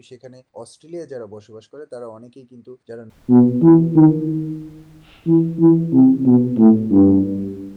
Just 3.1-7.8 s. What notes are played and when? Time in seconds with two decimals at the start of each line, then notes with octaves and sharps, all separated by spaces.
3.29 B2
3.63 E3
3.96 D#3
5.26 E3
5.60 E3
5.93 C3
6.26 B2
6.58 A2
6.92 G2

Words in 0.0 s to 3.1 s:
সেখানে অস্ট্রেলিয়া যারা বসবাস করে তারা অনেকেই কিন্তু যারা